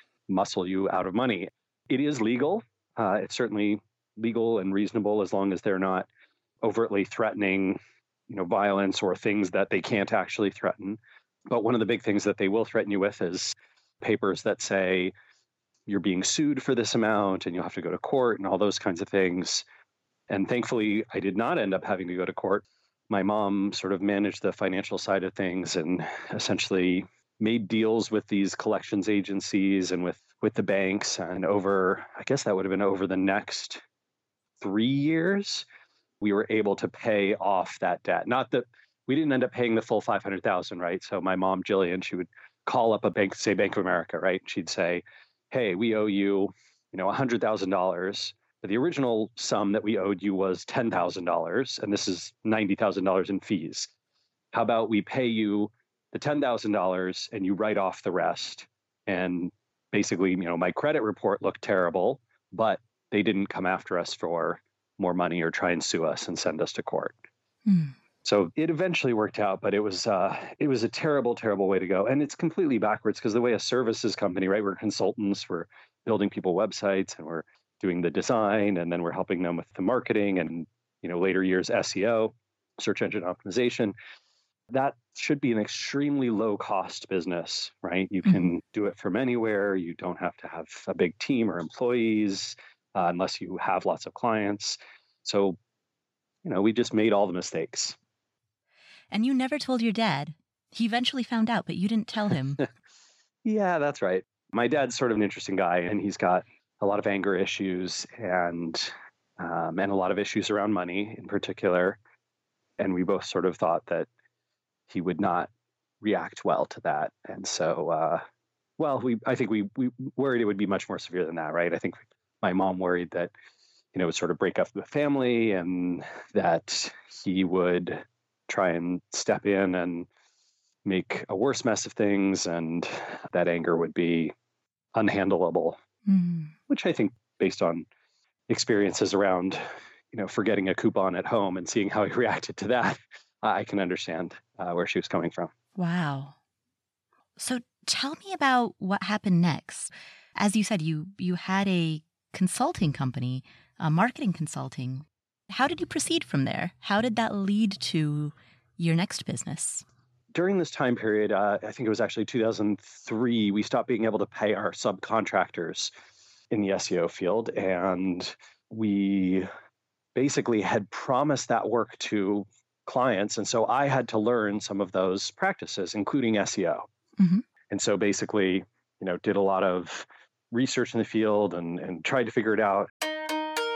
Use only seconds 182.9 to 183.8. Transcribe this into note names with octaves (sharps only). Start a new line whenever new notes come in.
D#4
D#4
A#4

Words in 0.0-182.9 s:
muscle you out of money. It is legal. Uh, it's certainly legal and reasonable as long as they're not overtly threatening, you know, violence or things that they can't actually threaten. But one of the big things that they will threaten you with is papers that say you're being sued for this amount and you'll have to go to court and all those kinds of things. And thankfully, I did not end up having to go to court. My mom sort of managed the financial side of things and essentially made deals with these collections agencies and with with the banks and over i guess that would have been over the next 3 years we were able to pay off that debt not that we didn't end up paying the full 500,000 right so my mom Gillian she would call up a bank say Bank of America right she'd say hey we owe you you know $100,000 but the original sum that we owed you was $10,000, and this is $90,000 in fees. How about we pay you the $10,000 and you write off the rest? And basically, you know, my credit report looked terrible, but they didn't come after us for more money or try and sue us and send us to court. Hmm. So it eventually worked out, but it was uh, it was a terrible, terrible way to go, and it's completely backwards because the way a services company, right? We're consultants, we're building people websites, and we're doing the design and then we're helping them with the marketing and you know later years SEO, search engine optimization. That should be an extremely low cost business, right? You can mm-hmm. do it from anywhere. You don't have to have a big team or employees uh, unless you have lots of clients. So, you know, we just made all the mistakes. And you never told your dad. He eventually found out, but you didn't tell him. yeah, that's right. My dad's sort of an interesting guy, and he's got a lot of anger issues and um, and a lot of issues around money in particular. And we both sort of thought that he would not react well to that. And so, uh, well, we I think we we worried it would be much more severe than that, right? I think my mom worried that you know it would sort of break up the family and that he would try and step in and make a worse mess of things and that anger would be unhandleable mm. which I think, based on experiences around, you know, forgetting a coupon at home and seeing how he reacted to that, I can understand uh, where she was coming from. Wow. So tell me about what happened next. As you said, you you had a consulting company, a marketing consulting. How did you proceed from there? How did that lead to your next business? during this time period, uh, I think it was actually 2003, we stopped being able to pay our subcontractors in the SEO field. And we basically had promised that work to clients. And so I had to learn some of those practices, including SEO. Mm-hmm. And so basically, you know, did a lot of research in the field and, and tried to figure it out.